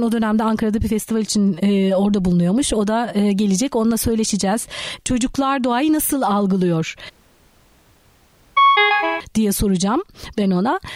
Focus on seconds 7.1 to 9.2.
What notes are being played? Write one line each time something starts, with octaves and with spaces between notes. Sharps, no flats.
C#6
G#4
G#5
E4